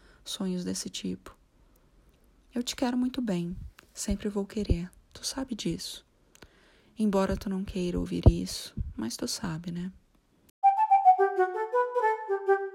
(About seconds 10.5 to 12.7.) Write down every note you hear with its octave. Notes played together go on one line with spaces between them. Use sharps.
G5
A5
G5
F#5
G4
F#4
A4
B4
B4
A4
G4
G4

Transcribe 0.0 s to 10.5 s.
sonhos desse tipo. Eu te quero muito bem, sempre vou querer, tu sabe disso. Embora tu não queira ouvir isso, mas tu sabe, né?